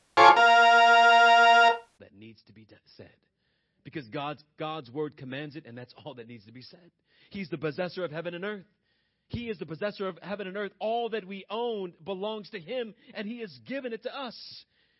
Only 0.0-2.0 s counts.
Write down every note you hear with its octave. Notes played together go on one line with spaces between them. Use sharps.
F4 A4 C5 C#5 G#5 D6
A#4 F5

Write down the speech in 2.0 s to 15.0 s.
that needs to be said. Because God's, God's word commands it, and that's all that needs to be said. He's the possessor of heaven and earth. He is the possessor of heaven and earth. All that we own belongs to Him, and He has given it to us.